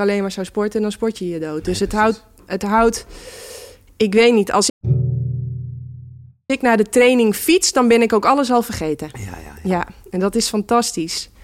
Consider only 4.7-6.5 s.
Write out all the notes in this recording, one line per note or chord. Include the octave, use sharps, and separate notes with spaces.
F2 B2 D3 F#3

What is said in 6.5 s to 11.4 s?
ik naar de training fiets, dan ben ik ook alles al vergeten. Ja, ja, ja. Ja, en dat is fantastisch.